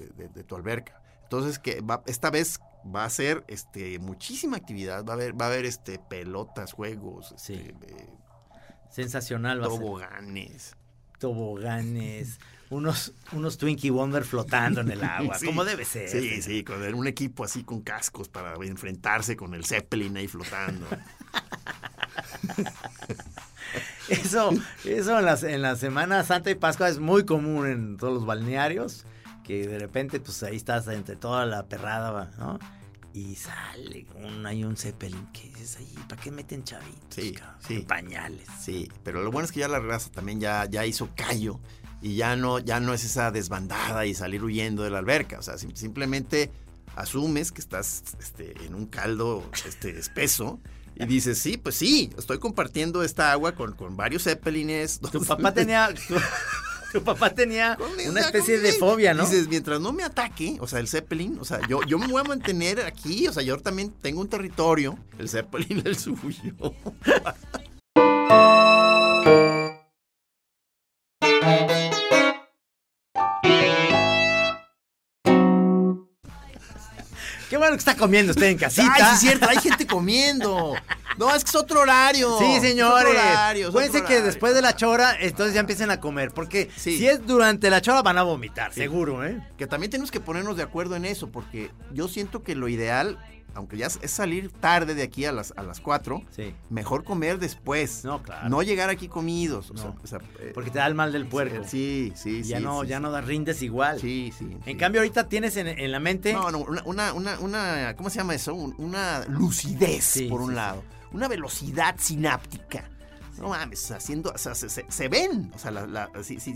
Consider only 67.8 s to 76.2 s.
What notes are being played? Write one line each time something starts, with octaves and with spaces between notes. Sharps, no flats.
D4 B4
F3 A3 E5 C#6 E6
D#3 A#4 E5 D7
D4 A4
D#3 E3
E3 B4
G#4
C#4 D#4 C5
G5 A5 D6
E3 E4 F#4
D#3 C#5
G#1 E5 G#5
F#3 C4 D#4 F#4